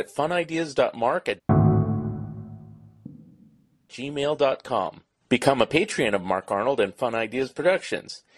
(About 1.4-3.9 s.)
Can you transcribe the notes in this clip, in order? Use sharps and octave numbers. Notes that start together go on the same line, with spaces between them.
G#1 D2 A2 F#4 E5 F#5